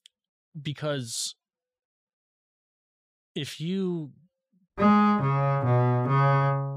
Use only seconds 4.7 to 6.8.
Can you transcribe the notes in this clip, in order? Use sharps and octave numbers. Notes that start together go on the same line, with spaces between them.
G#3
C#3
B2
C#3